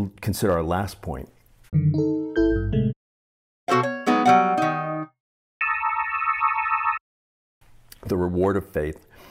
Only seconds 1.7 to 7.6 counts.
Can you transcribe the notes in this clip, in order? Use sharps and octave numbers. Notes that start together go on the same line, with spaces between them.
F#2 D3 D#3
D#4 A4
G1 E4 A4 G6
G#1 G2
A2 C3 G#3 A3
B2 F#4 A4 C5 F5
C#5
F#3 G#3 B3 D#4
F#3 G3 F#5
D#3 D#4
A5 A#5 C#6 D#6 E6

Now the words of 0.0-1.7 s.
consider our last point